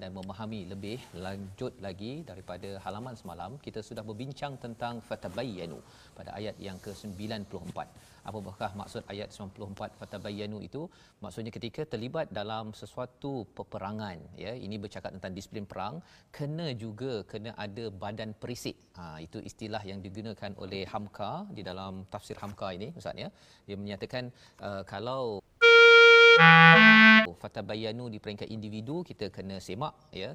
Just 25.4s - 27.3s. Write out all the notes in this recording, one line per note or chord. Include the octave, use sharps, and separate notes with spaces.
A#4
E3
A3